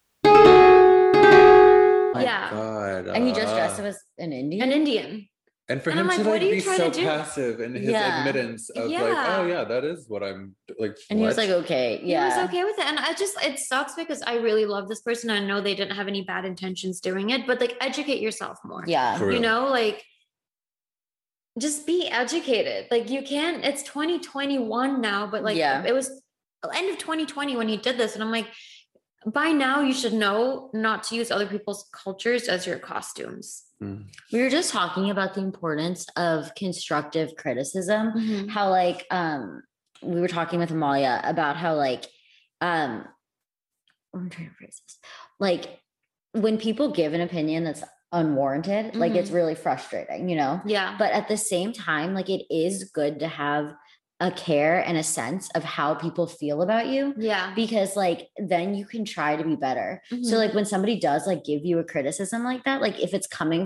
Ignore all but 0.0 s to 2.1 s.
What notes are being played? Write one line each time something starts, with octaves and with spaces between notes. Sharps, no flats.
G#4
A4
F#4 G#4
G#4
G4
F#4 G#4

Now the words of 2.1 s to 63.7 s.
my Yeah. God. and he just dressed uh, up as an Indian. An Indian. And for And him I'm to like, like be so to passive in his Yeah. admittance of like, oh yeah, that is what I'm like. and he was like, okay, yeah. He was okay with it. And I just, it sucks because I really love this person. I know they didn't have any bad intentions doing it, but like educate yourself more. yeah. For You real. know, like just be educated. Like you can't. it's 2021 now, but like Yeah. it was end of 2020 when he did this. And I'm like, by now you should know not to use other people's cultures as your costumes. Mm. We were just talking about the importance of constructive criticism. How like um we were talking with Amalia about how like um I'm trying to phrase this. Like when people give an opinion that's unwarranted, like it's really frustrating, you know? Yeah. But at the same time, like it is good to have a care and a sense of how people feel about you yeah. because like then you can try to be better. So Mhm. like when somebody does like give you a criticism like that, like if it's coming